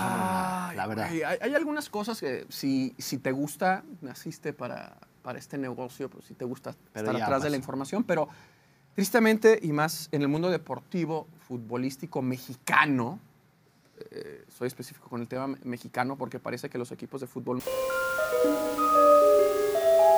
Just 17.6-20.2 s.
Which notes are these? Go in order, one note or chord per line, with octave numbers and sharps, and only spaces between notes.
C5
F6
D#5
B4
D4
D#6
D5
G#4
G4
E5
G#5